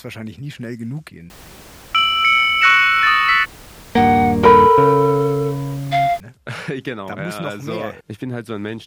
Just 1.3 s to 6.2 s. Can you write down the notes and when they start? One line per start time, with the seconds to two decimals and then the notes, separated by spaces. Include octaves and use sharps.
1.95 E6 D7 F#7
2.24 C#7
2.61 C#6 E6 F#6 A#6 C#7 E7
3.03 D#6 A6
3.29 E6 B6
3.95 D#1 G2 A#3 F#5
4.43 A4 A#4 B5
4.78 C#3
5.92 F5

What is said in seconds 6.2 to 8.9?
Ne? genau. Da muss ja, noch also mehr. ich bin halt so ein Mensch,